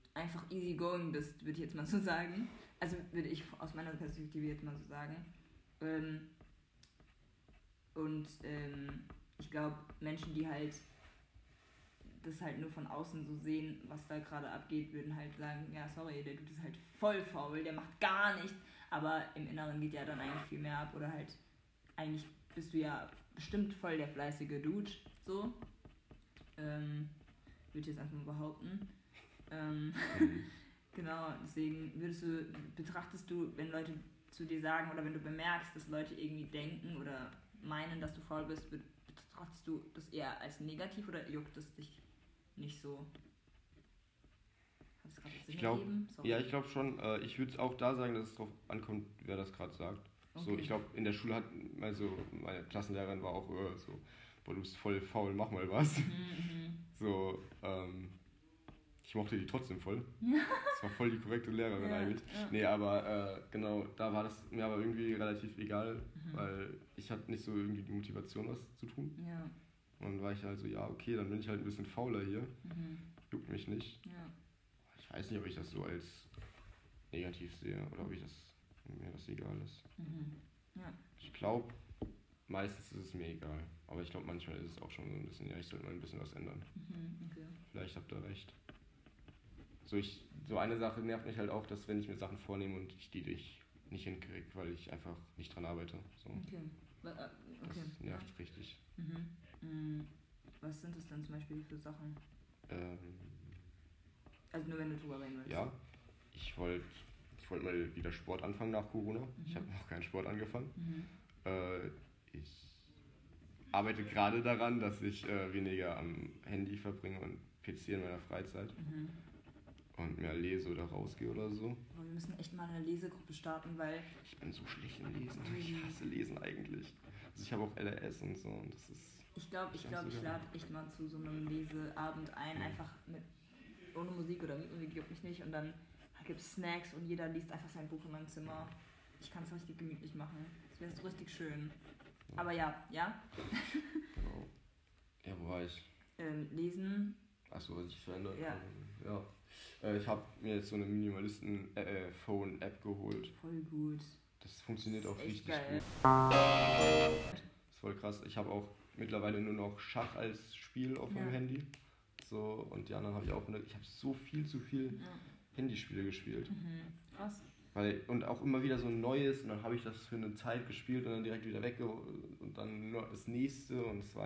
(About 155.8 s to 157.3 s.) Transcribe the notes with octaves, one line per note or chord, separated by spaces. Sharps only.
C3
C#4 G#4 C5 D#5 F5
D#2 D6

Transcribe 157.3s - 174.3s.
gut. Das ist voll krass. Ich habe auch mittlerweile nur noch Schach als Spiel auf meinem Ja. Handy. So, und die anderen habe ich auch. Ich habe so viel zu viel Ja. Handyspiele gespielt. Mhm. Krass. Weil, und auch immer wieder so ein neues und dann habe ich das für eine Zeit gespielt und dann direkt wieder weg und dann nur das nächste und es war